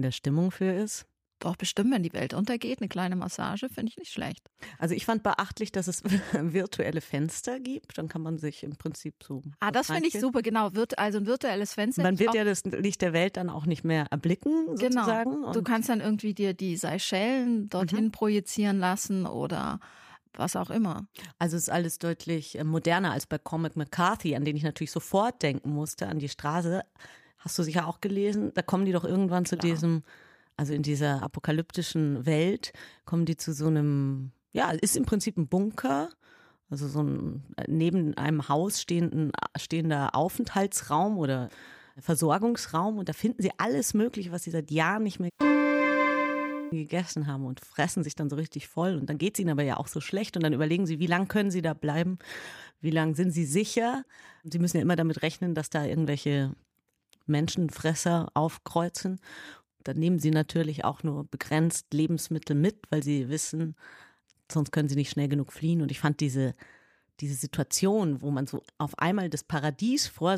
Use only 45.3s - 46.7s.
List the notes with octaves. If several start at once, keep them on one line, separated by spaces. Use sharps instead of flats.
D4 C5 D5